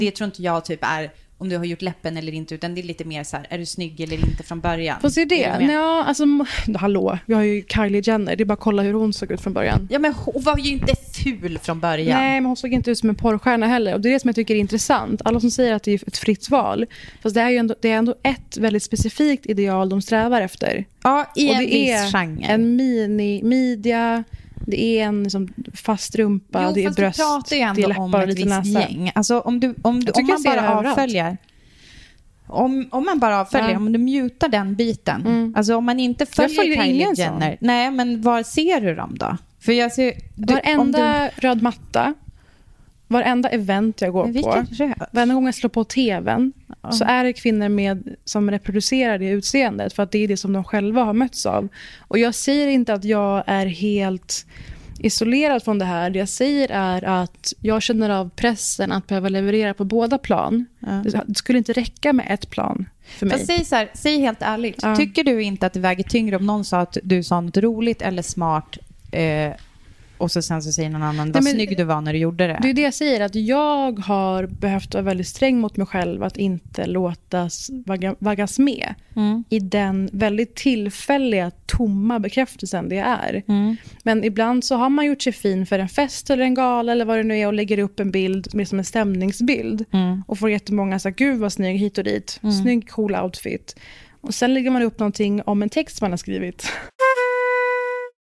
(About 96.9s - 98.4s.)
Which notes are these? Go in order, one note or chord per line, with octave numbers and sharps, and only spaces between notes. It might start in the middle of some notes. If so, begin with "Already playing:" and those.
C5
B4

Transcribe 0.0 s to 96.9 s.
Det tror inte jag typ är om du har gjort läppen eller inte, utan det är lite mer så här, är du snygg eller inte från början? Fast är det? Är? Ja, alltså, hallå, vi har ju Kylie Jenner. Det är bara att kolla hur hon såg ut från början. Ja, men hon var ju inte ful från början. Nej, men hon såg inte ut som en porrstjärna heller. Och det är det som jag tycker är intressant. Alla som säger att det är ett fritt val. Fast det är ju ändå, det är ändå ett väldigt specifikt ideal de strävar efter. Ja, i och en viss genre. en mini-midja, det är en liksom, fast rumpa, jo, det är bröst, det är läppar om och lite näsa. gäng. Alltså om, du, om, du, om man bara avföljer... Om, om man bara avföljer, Ja. om du mutar den biten. Mm. Alltså om man inte följer, Kylie. Jenner. Nej, men var ser du dem då? För jag ser... Du, Varenda röd matta, varenda event jag går du, på, varenda gång jag slår på tvn, Ja. så är det kvinnor med, som reproducerar det utseendet. För att det är det som de själva har mötts av. Och jag säger inte att jag är helt isolerad från det här. Det jag säger är att jag känner av pressen att behöva leverera på båda plan. Ja. Det- skulle inte räcka med ett plan för mig. Säg, så här, säg helt ärligt, Ja. tycker du inte att det väger tyngre om någon sa att du sa något roligt eller smart eh, och så sen så säger någon annan vad men- snygg du var när du gjorde det? Det är det jag säger, att jag har behövt vara väldigt sträng mot mig själv att inte låtas vagga, vaggas med Mm. i den väldigt tillfälliga, tomma bekräftelsen det är. Mm. Men ibland så har man gjort sig fin för en fest eller en gala eller vad det nu är och lägger upp en bild mer som en stämningsbild Mm. och får jättemånga så här, gud vad snygg hit och dit, Mm. snygg cool outfit. Och sen lägger man upp någonting om en text man har skrivit.